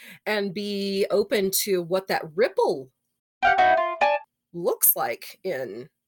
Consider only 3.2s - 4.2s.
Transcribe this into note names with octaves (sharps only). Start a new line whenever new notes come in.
G4 F5 F#5
D#4 E4 F#4
F4
D5 G#5 A5